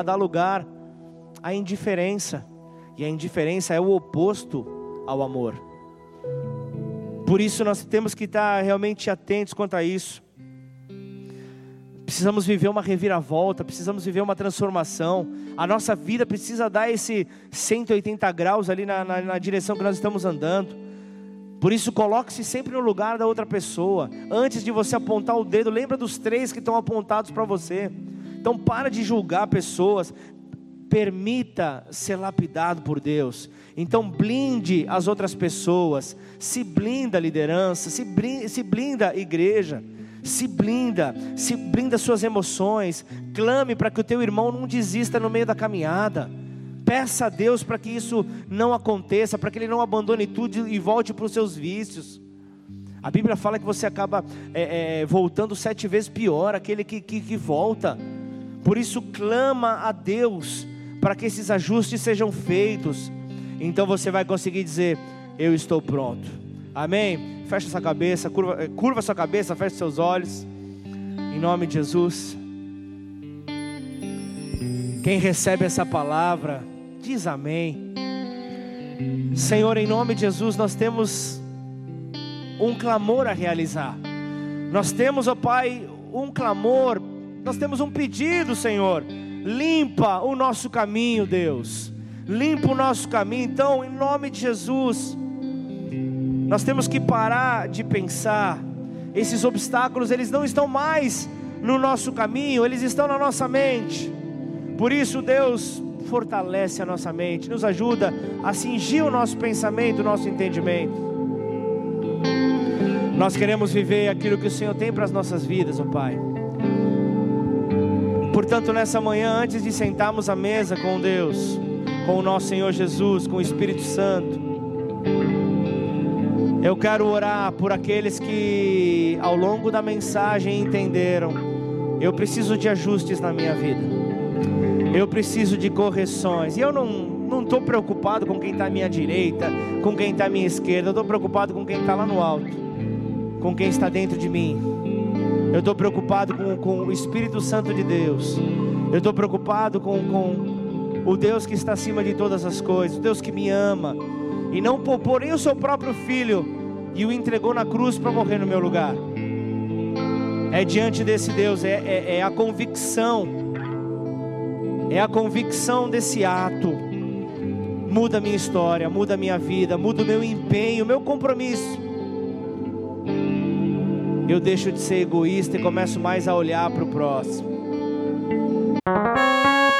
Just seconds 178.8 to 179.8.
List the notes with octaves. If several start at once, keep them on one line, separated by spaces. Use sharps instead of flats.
F#3
G#3
A#3
C4 C#5
C#4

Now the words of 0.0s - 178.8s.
dar lugar à indiferença. E a indiferença é o oposto ao amor. Por isso nós temos que estar realmente atentos quanto a isso. Precisamos viver uma reviravolta, precisamos viver uma transformação. A nossa vida precisa dar esse 180 graus ali na, na, na direção que nós estamos andando. Por isso, coloque-se sempre no lugar da outra pessoa. Antes de você apontar o dedo, lembra dos três que estão apontados para você. Então para de julgar pessoas, permita ser lapidado por Deus. Então blinde as outras pessoas, se blinda a liderança, se blinda, se blinda a igreja, se blinda, se blinda suas emoções, clame para que o teu irmão não desista no meio da caminhada. Peça a Deus para que isso não aconteça, para que ele não abandone tudo e volte para os seus vícios. A Bíblia fala que você acaba é, é, voltando sete vezes pior, aquele que, que, que volta. Por isso, clama a Deus para que esses ajustes sejam feitos. Então você vai conseguir dizer: Eu estou pronto. Amém? Fecha sua cabeça, curva, eh, curva sua cabeça, fecha seus olhos. Em nome de Jesus. Quem recebe essa palavra, diz amém. Senhor, em nome de Jesus, nós temos um clamor a realizar. Nós temos, ó Pai, um clamor, nós temos um pedido, Senhor. Limpa o nosso caminho, Deus. Limpa o nosso caminho. Então, em nome de Jesus, nós temos que parar de pensar. Esses obstáculos, eles não estão mais no nosso caminho, eles estão na nossa mente. Por isso, Deus, fortalece a nossa mente, nos ajuda a cingir o nosso pensamento, o nosso entendimento. Nós queremos viver aquilo que o Senhor tem para as nossas vidas, ó oh Pai. Portanto, nessa manhã, antes de sentarmos à mesa com Deus, com o nosso Senhor Jesus, com o Espírito Santo, eu quero orar por aqueles que ao longo da mensagem entenderam: eu preciso de ajustes na minha vida. Eu preciso de correções. E eu não estou preocupado com quem está à minha direita, com quem está à minha esquerda. Eu estou preocupado com quem está lá no alto, com quem está dentro de mim. Eu estou preocupado com, com o Espírito Santo de Deus. Eu estou preocupado com, com o Deus que está acima de todas as coisas, o Deus que me ama e não poupou nem o seu próprio filho e o entregou na cruz para morrer no meu lugar. É diante desse Deus, é, é, é a convicção é a convicção desse ato. Muda a minha história, muda a minha vida, muda o meu empenho, o meu compromisso. Eu deixo de ser egoísta e começo mais a olhar para o próximo.